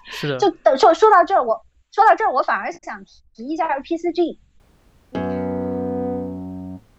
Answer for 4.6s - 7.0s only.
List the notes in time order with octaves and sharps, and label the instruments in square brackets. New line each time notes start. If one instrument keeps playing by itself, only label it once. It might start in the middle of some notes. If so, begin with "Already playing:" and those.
[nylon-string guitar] F#2 [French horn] B3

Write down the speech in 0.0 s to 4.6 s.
是的。就等说说到这儿，我说到这儿，我反而想提一下 P 四 G，